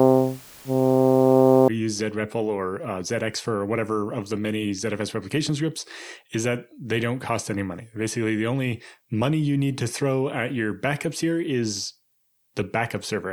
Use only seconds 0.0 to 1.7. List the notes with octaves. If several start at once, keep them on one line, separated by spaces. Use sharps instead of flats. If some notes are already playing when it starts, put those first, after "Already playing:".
Already playing: C3
C3